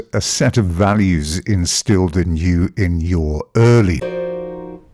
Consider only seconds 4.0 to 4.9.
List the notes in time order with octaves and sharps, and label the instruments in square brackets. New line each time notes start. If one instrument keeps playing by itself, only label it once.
[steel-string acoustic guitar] F3 D#4 F#4 A#4 C5 D5